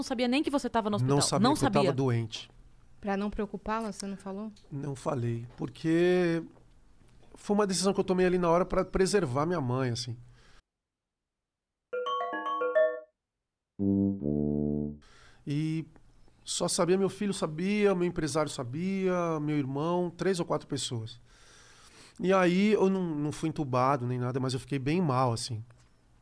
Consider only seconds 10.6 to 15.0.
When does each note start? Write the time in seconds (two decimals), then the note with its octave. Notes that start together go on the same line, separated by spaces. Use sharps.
11.93 B4
12.06 C#6
12.21 F5
12.33 D#4
12.46 C#6
12.61 B4
12.75 D#5
13.79 G2
14.21 D2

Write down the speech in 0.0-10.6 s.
sabia nem que você estava no hospital? Não sabia que eu tava doente. Pra não preocupá-la, você não falou? Não falei. Porque foi uma decisão que eu tomei ali na hora para preservar minha mãe, assim.